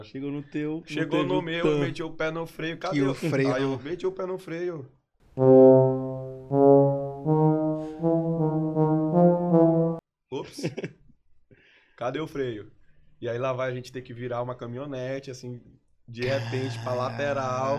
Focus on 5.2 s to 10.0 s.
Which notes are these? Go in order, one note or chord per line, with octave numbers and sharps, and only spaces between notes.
C3
C#3
D#3
E3
D#3
D#3
F3
E3